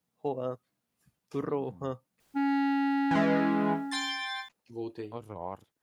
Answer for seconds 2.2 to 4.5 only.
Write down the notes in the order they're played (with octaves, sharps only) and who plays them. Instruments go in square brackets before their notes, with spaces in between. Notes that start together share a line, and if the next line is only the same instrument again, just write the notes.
[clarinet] C#4
[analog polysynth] E3 G#3
G5 C6 A6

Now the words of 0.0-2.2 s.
Rohan. Do Rohan.